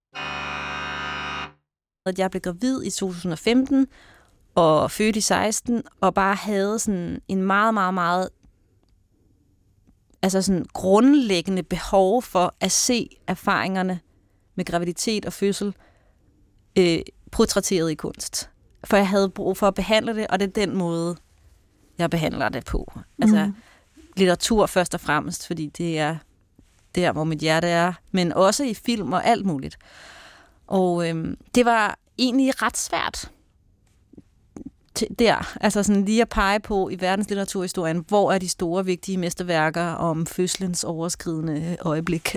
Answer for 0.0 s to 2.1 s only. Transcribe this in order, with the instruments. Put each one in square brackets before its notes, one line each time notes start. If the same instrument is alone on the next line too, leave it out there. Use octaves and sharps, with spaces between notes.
[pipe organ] D2 G3 C4 F#5 D#6 F6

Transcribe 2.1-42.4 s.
at jeg blev gravid i 2015 og født i 16, og bare havde sådan en meget, meget, meget altså sådan grundlæggende behov for at se erfaringerne med graviditet og fødsel øh, portrætteret i kunst. For jeg havde brug for at behandle det, og det er den måde, jeg behandler det på. Altså Mm. litteratur først og fremmest, fordi det er der, hvor mit hjerte er, men også i film og alt muligt. Og øhm, det var egentlig ret svært der, altså sådan lige at pege på i verdenslitteraturhistorien, hvor er de store, vigtige mesterværker om fødselens overskridende øjeblik,